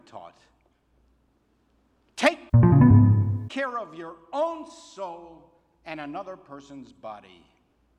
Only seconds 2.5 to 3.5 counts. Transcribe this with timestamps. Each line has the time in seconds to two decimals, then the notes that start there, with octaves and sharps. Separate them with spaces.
2.54 A#2
2.63 F3
2.72 C#3
2.81 B3
2.90 G#2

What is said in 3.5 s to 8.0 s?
care of your own soul and another person's body